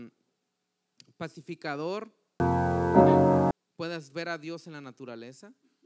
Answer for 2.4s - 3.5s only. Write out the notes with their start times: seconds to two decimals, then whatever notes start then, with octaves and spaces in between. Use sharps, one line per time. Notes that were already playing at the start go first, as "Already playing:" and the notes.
Already playing: F2 C3 F3 A#3
2.94 F#2 C#3 F#3 A#3 D#4